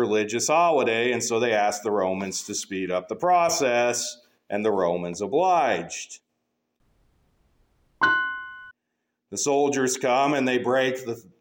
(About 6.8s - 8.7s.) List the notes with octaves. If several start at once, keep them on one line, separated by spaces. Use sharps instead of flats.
C6 F#6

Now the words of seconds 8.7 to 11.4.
The soldiers come and they break the,